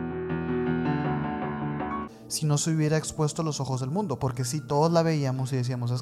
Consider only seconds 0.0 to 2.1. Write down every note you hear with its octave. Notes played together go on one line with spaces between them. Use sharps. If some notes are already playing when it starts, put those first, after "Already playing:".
Already playing: E2 B2
B2
E2
B2
E2
D3
D2
D3
D2
D3
D2
C#6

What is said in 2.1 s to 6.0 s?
si no se hubiera expuesto a los ojos del mundo, porque si todos la veíamos y decíamos, es